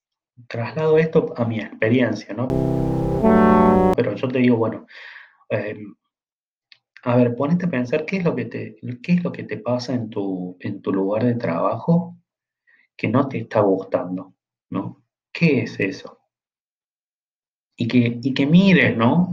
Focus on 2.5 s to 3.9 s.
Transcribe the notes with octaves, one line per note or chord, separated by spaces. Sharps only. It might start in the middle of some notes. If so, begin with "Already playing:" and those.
Already playing: C2 C3 E3
G2 F#3 A3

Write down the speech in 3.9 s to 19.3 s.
Pero yo te digo, bueno, em, a ver, ponete a pensar qué es lo que te, qué es lo que te pasa en tu, en tu lugar de trabajo que no te está gustando, ¿no? ¿Qué es eso? Y que, y que mires, ¿no?